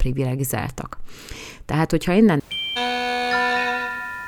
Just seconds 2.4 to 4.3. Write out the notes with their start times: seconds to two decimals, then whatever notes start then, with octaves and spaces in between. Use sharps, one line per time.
2.51 D7 G7
2.76 B3
3.31 B5 F6 A6
3.54 F6 A#6 D#7